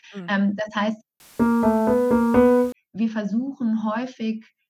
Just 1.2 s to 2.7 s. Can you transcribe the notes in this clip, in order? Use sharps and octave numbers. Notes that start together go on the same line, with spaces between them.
A#3
A3
B3
A#3
B3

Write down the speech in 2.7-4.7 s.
wir versuchen häufig